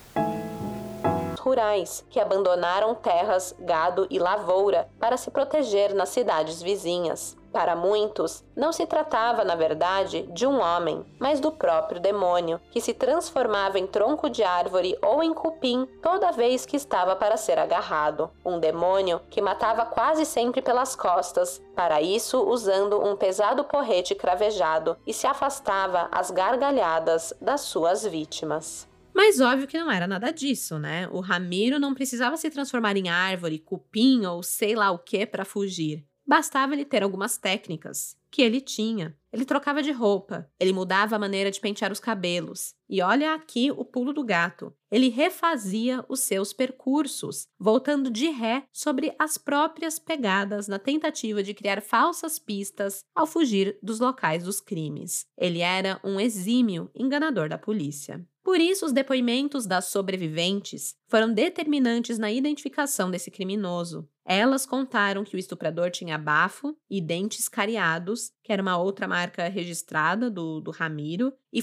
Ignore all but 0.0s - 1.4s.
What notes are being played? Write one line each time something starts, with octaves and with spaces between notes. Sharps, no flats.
G#2 E3 A3 E5 G#5
C#2 B2 G#3
F#2 E3 B3 E5 G#5